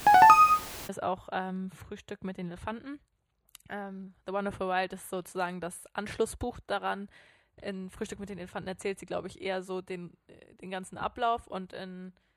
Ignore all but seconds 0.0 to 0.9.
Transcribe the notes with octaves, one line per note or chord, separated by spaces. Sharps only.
G#5
F#5
A5
D#6